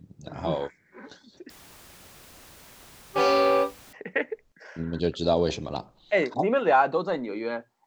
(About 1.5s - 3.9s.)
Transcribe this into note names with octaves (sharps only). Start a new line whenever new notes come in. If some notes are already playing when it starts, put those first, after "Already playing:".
B3 C#4 G4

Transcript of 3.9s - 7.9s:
你们就知道为什么了。哎，你们俩都在纽约，